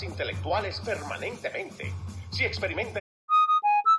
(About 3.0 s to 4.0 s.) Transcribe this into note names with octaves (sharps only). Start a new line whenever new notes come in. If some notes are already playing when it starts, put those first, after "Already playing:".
D#6
D#6
G#5
E6